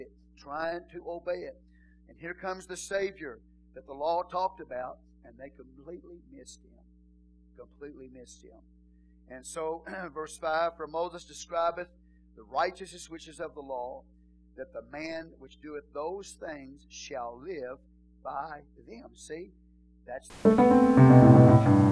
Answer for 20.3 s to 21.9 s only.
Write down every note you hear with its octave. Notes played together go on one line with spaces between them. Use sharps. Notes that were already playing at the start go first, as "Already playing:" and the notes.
A3
B3
C4
C3
B2
A2
B2
A2
G2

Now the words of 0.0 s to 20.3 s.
it, trying to obey it. And here comes the Savior that the law talked about, and they completely missed him. Completely missed him. And so, verse 5 For Moses describeth the righteousness which is of the law, that the man which doeth those things shall live by them. See, that's